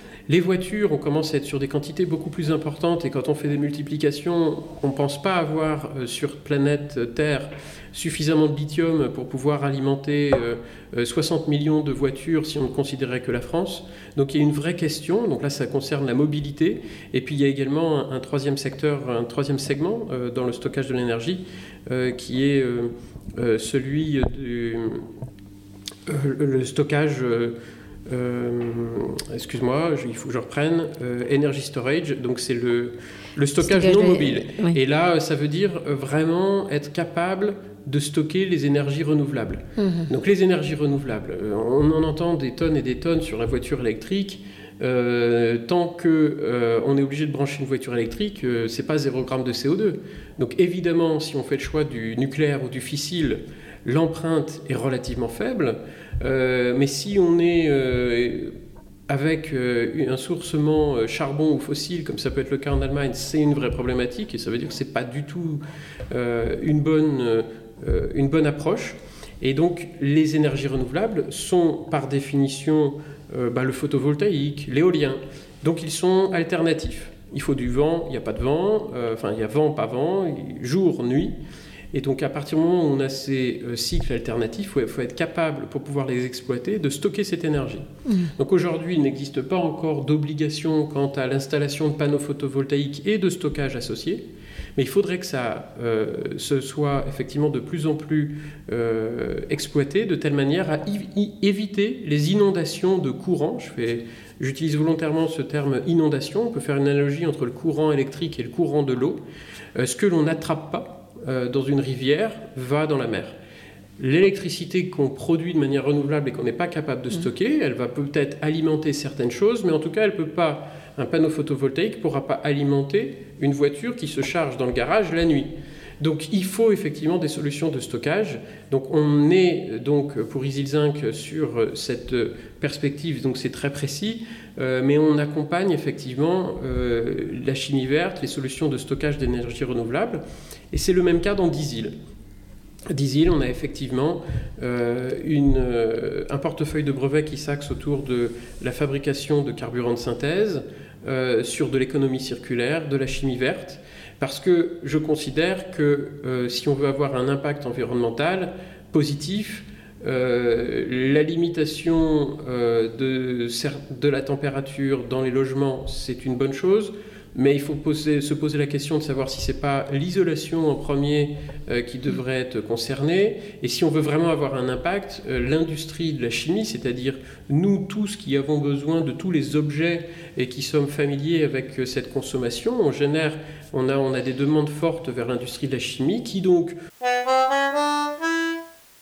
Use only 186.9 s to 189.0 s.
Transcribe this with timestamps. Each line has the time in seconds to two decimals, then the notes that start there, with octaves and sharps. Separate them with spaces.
187.03 B3
187.26 C4
187.50 C#4
187.73 D4
188.20 E4